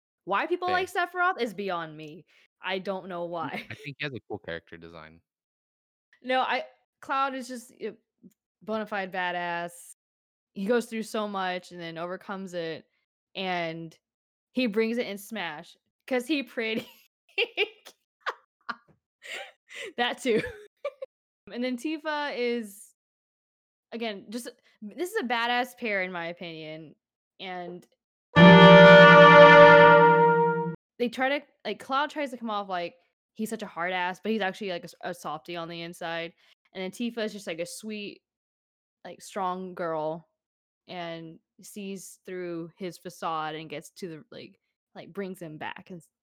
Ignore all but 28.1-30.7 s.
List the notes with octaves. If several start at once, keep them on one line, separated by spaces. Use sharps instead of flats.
E3 F3 G3 D4 A#4 D5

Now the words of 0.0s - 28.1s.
Why people like Sephiroth is beyond me. I don't know why. I think he has a cool character design. No, I Cloud is just a bona fide badass. He goes through so much and then overcomes it, and he brings it in Smash because he pretty. that too. and then Tifa is again just this is a badass pair in my opinion, and